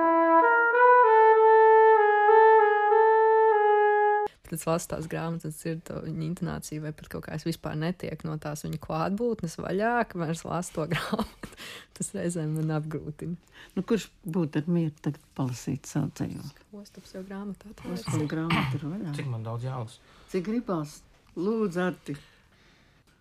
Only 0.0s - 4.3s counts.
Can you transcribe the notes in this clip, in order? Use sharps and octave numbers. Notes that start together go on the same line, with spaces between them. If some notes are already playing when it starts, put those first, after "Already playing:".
Already playing: E4
A#4
B4
A4
A4
G#4
A4
G#4
A4
G#4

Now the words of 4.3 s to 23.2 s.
bet es lasu tās grāmatas, ir to viņa intonācija, vai pat kaut kā es vispār netiek no tās viņa klātbūtnes vaļā, kamēr es lasu to grāmatu. Tas reizēm man apgrūtina. Nu, kurš būtu ar mieru tagad palasīt savu dzējoļu? Jau grāmatā. tā Tas ir. ir vaļā. Cik man daudz jālasa? Cik gribās? Lūdzu, Arti.